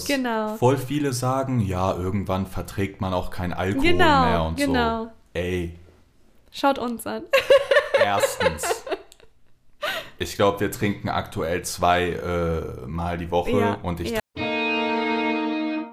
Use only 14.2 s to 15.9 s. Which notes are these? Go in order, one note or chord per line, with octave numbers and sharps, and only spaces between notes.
A#3 D#4 A4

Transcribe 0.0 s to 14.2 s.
Genau. Voll viele sagen, ja, irgendwann verträgt man auch kein Alkohol Genau, mehr und genau. so. Ey, Schaut uns an. erstens. Ich glaube, wir trinken aktuell zwei äh, Mal die Woche Ja, und ich ja.